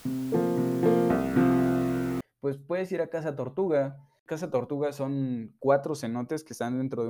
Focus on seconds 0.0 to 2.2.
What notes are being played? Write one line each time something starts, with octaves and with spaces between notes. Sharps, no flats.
C3
F3 A#3
C3
F3 A#3
C2
C3 F3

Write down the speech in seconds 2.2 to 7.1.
pues puedes ir a Casa Tortuga, Casa Tortuga son cuatro cenotes que están dentro de